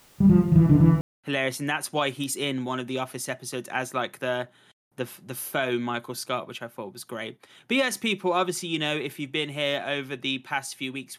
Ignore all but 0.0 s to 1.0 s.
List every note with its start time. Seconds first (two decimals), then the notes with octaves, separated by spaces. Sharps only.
0.20 G3
0.29 F3
0.52 F3
0.56 E3
0.69 D3
0.80 E3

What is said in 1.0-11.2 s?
hilarious, and that's why he's in one of the Office episodes as like the the the faux Michael Scott, which I thought was great. But yes, people, obviously, you know, if you've been here over the past few weeks,